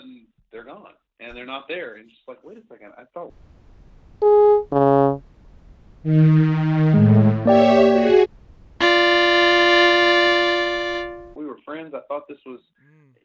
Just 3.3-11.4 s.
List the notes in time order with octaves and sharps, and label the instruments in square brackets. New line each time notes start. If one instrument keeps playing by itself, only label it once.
[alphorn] G#4
C#3
[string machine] D#3
[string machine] A2 [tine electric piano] G#3
[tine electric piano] A#3 D5 G5 [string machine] G4 C#5 E5
[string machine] F#4 G#4
[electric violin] F4 D5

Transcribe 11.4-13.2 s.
we were friends. I thought this was. Mm.